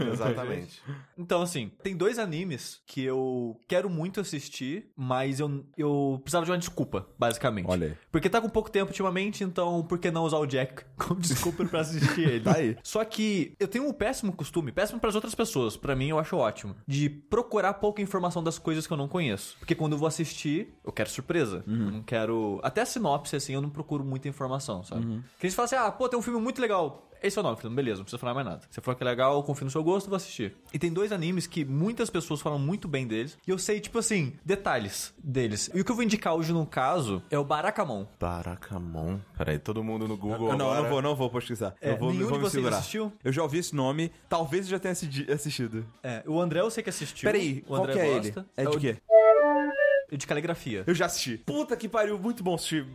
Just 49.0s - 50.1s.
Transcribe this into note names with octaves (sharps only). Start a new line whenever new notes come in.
A4 E5
D5
D4
C#5
C#5
D5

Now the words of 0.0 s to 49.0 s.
Exatamente. Então, assim, tem dois animes que eu quero muito assistir, mas eu, eu precisava de uma desculpa, basicamente. Olha aí. Porque tá com pouco tempo ultimamente, então por que não usar o Jack como desculpa pra assistir ele? Tá aí. Só que eu tenho um péssimo costume, péssimo pras outras pessoas, pra mim eu acho ótimo, de procurar pouca informação das coisas que eu não conheço. Porque quando eu vou assistir, eu quero surpresa. Eu não quero. Até a sinopse, assim, eu não procuro muita informação, sabe? Que eles falam assim: ah, pô, tem um filme muito legal. Esse é o nome, filme, beleza, não precisa falar mais nada. Se for que é legal, eu confio no seu gosto, vou assistir. E tem dois animes que muitas pessoas falam muito bem deles. E eu sei, tipo assim, detalhes deles. E o que eu vou indicar hoje, no caso, é o Barakamon. Barakamon. Peraí, todo mundo no Google Eu não, agora. não vou, não vou pesquisar. É, eu vou, nenhum eu vou de me vocês segurar. assistiu? Eu já ouvi esse nome, talvez eu já tenha assistido. É, o André eu sei que assistiu. Peraí, o qual André que é gosta. ele? É de o- quê?